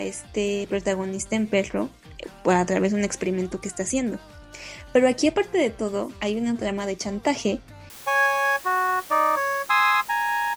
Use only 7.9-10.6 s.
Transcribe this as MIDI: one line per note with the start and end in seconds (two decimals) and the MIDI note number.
8.07 8.56 73
8.07 8.56 80
8.65 8.99 66
9.10 9.35 63
9.10 9.35 74
9.36 9.62 73
9.70 10.00 80
9.70 10.00 84
9.70 10.00 87
9.70 10.00 88
10.09 10.53 80
10.09 10.53 82